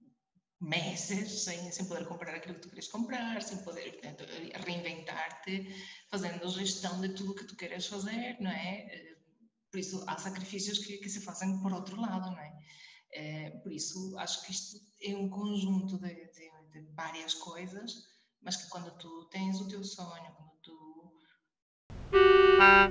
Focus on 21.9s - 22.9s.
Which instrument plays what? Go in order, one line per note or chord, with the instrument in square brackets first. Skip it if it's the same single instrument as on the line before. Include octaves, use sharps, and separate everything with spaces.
[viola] F#4 [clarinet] G4
[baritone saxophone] G3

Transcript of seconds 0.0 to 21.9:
meses sem, sem poder comprar aquilo que tu queres comprar, sem poder reinventar-te, fazendo gestão de tudo que tu queres fazer, não é? Eh, por isso, há sacrifícios que, que se fazem por outro lado, não é? É? Por isso, acho que isto é um conjunto de, de, de, várias coisas, mas que quando tu tens o teu sonho, quando tu,